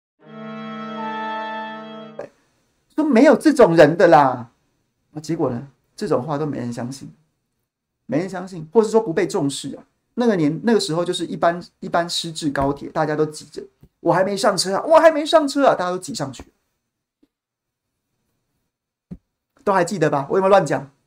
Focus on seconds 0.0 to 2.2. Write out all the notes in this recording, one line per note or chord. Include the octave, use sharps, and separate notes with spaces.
D#3 A3 E5
A5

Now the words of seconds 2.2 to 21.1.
哎，都没有这种人的啦。那结果呢？这种话都没人相信，没人相信，或是说不被重视啊。那个年那个时候就是一般一般失智高铁，大家都挤着，我还没上车啊，我还没上车啊，大家都挤上去。都还记得吧？我有没有乱讲？